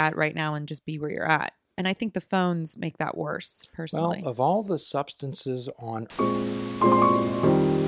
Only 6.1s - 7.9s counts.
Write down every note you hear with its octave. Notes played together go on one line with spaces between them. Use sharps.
A#2 G#3 C4 C#6
A#2 G#3 C4 C6
C6
C#6
F2 D#3 G3 C4